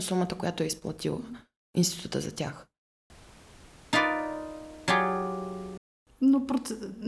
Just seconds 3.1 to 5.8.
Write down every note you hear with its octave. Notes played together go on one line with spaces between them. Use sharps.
D#4 F4 A#4 B4 D5
F#3 F4 G4 G#4